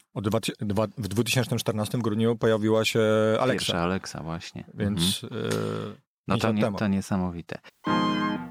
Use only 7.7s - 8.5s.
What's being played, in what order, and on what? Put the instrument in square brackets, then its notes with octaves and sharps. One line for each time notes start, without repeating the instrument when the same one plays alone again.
[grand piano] D#2 B2 F3 [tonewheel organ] G#3 D#4 [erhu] C6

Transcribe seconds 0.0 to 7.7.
Dwa, dwa, w 2014 grudniu pojawiła się Alexa. Pierwsza Alexa, właśnie. Więc... Mhm. E, no to, nie, to niesamowite.